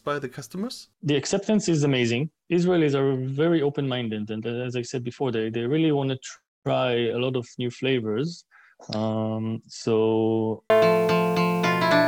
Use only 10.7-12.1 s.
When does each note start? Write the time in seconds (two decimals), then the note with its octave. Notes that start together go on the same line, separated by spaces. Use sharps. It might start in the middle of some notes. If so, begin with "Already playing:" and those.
Already playing: A2 A3 F4
10.82 F3
11.09 F3
11.36 F3
11.63 B2 F4
11.81 E4
11.91 B2 D4